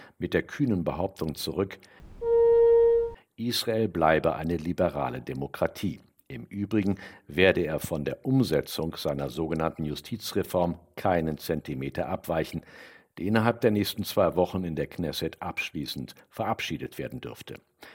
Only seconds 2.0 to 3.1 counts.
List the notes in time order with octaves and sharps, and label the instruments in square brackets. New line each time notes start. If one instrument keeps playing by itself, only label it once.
[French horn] A#4